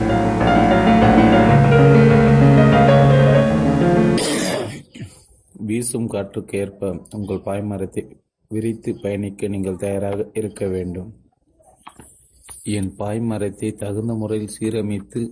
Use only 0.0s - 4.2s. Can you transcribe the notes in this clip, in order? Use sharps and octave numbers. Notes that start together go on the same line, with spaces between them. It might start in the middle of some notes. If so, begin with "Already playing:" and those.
Already playing: A#1 A2 A3 F#5
F#3 F5
A3
A#1
F5
A2 F#5
F#3 F5
A3 F5
A#1 F#5
A2 F#5
F#3 F5
C#2
C#2
A#4
C#3
A3
C#2
C#2
C#3
A3 D#5
C#2 F5
C#2 C#5
C#3
C5
A3
D#5
A3 C#5
D#2
C#3
F3 F5
A3